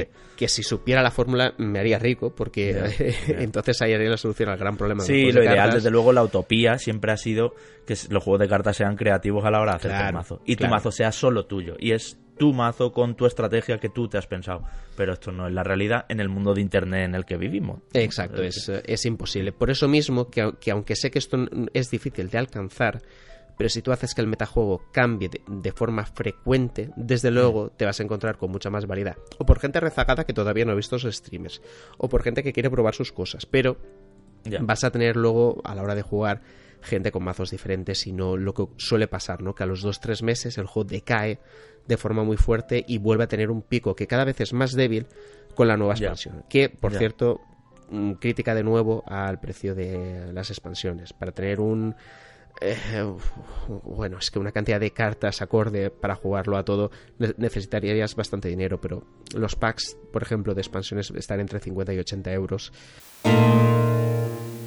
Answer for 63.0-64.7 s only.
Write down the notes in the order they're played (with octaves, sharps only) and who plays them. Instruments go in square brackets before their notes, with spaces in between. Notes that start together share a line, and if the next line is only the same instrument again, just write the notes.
[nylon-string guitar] A#2 A3 D#4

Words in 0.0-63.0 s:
que, si supiera la fórmula me haría rico, porque entonces haría la solución al gran problema. de Sí, juegos lo de ideal, cartas. desde luego, la utopía siempre ha sido que los juegos de cartas sean creativos a la hora de hacer Claro, tu mazo. Y claro. tu mazo sea solo tuyo. Y es tu mazo con tu estrategia que tú te has pensado. Pero esto no es la realidad en el mundo de Internet en el que vivimos. Exacto, es, es imposible. Por eso mismo, que, que aunque sé que esto es difícil de alcanzar, pero si tú haces que el metajuego cambie de, de forma frecuente, desde luego te vas a encontrar con mucha más variedad. O por gente rezagada que todavía no ha visto los streamers, o por gente que quiere probar sus cosas, pero Vas a tener luego, a la hora de jugar, gente con mazos diferentes y no lo que suele pasar, ¿no? Que a los 2-3 meses el juego decae de forma muy fuerte y vuelve a tener un pico que cada vez es más débil con la nueva expansión. Que, por cierto, mm, crítica de nuevo al precio de las expansiones. Para tener un... eh, bueno, es que una cantidad de cartas acorde para jugarlo a todo ne- necesitarías bastante dinero, pero los packs, por ejemplo, de expansiones están entre 50 y 80 euros.